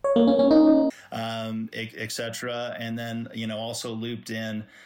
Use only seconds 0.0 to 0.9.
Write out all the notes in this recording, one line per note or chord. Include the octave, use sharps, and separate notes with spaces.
C#5
A#3
C#4
C#4
D#4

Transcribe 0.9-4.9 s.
Um, and then you know also looped in